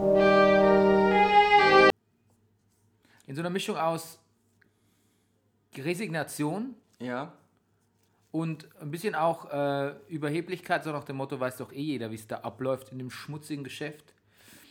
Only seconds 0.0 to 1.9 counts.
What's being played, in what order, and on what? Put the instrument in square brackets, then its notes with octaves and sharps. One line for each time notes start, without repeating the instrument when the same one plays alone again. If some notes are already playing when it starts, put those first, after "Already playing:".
Already playing: [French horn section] G2 D#3 G3
[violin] G4
A#4
G#4
[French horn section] G2 D#3 G#3 C4 D#4 [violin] G4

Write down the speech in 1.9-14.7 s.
in so einer Mischung aus Resignation Ja. und ein bisschen auch äh, Überheblichkeit, so nach dem Motto, weiß doch eh jeder, wie es da abläuft in dem schmutzigen Geschäft.